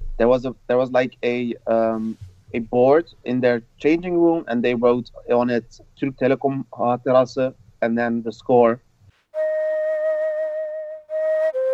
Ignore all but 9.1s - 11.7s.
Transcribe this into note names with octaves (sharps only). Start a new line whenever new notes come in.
D#5
D#5
C5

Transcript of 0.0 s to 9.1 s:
there was a there was like a um, a board in their changing room, and they wrote on it Türk Telekom hatırası, and then the score,